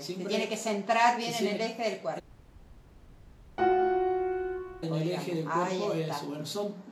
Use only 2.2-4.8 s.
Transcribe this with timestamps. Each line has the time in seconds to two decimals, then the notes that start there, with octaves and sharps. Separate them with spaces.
3.58 F4 F#4 F#5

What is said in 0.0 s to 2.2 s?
Siempre- Se tiene que centrar bien en el eje del cuerpo.